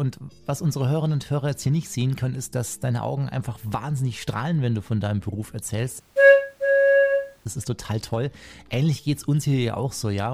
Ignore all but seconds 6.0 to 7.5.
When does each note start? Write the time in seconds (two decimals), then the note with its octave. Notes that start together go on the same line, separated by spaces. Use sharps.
6.17 C#5
6.61 C#5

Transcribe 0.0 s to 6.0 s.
Und was unsere Hörerinnen und Hörer jetzt hier nicht sehen können, ist, dass deine Augen einfach wahnsinnig strahlen, wenn du von deinem Beruf erzählst.